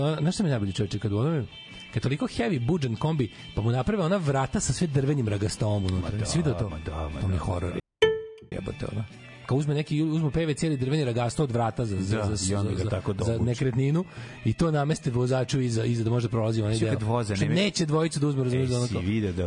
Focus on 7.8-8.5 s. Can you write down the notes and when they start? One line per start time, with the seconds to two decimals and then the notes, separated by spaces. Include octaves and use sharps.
8.02 A4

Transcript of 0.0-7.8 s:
znaš šta mi je najbolje čoveče kad ono kad je toliko heavy budžen kombi pa mu naprave ona vrata sa sve drvenim ragastom unutra da, svi vidio to ma da, ma to mi je da, horor ma da.